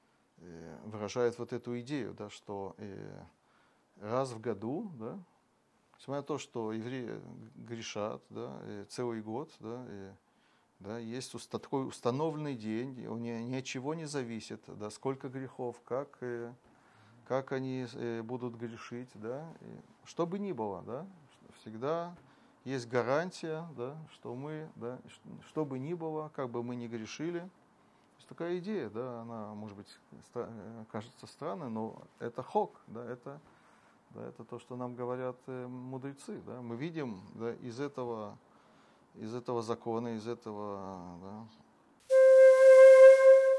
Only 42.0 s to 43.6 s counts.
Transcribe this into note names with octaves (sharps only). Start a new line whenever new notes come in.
C5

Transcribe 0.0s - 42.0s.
выражает вот эту идею, да, что э, раз в году, да, несмотря на то, что евреи грешат да, э, целый год, да, и, да, есть такой установленный день, он ни, ни от чего не зависит, да, сколько грехов, как, как они будут грешить, да, и, что бы ни было, да, всегда есть гарантия, да, что мы, да, что бы ни было, как бы мы ни грешили, есть такая идея, да, она, может быть, кажется странной, но это хок, да, это, да, это то, что нам говорят э, мудрецы, да. Мы видим да, из этого, из этого закона, из этого, да,